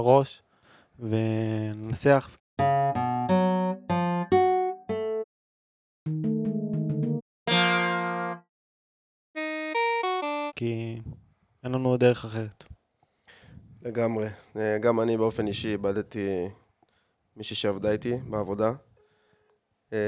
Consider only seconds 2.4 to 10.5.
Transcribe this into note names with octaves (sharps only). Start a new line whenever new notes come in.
C#3
B2
F#3
F3
F#4
A3
D#3
A3
G#3
D#3
D3
A#3
F3 A#3
D#4
A#4
F#4
D4